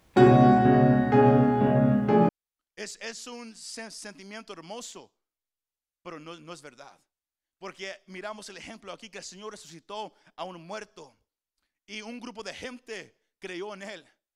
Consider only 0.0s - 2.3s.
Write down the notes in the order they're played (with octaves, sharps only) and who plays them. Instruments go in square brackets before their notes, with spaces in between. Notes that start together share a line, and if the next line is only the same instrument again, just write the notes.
[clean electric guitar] C#2 B2 G#3 C#4 [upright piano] F#4
[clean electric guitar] C#2 B2 G#3 C#4
[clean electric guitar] C#2 B2 G#3 C#4 [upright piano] G#4
[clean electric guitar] C#2 B2 G#3 C#4
[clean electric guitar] F3 A3 D4 [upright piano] G#4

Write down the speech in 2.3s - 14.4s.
Es, es un sentimiento hermoso pero no, es verdad. Porque miramos el ejemplo aquí que el Señor resucitó a un muerto y un grupo de gente creyó en él,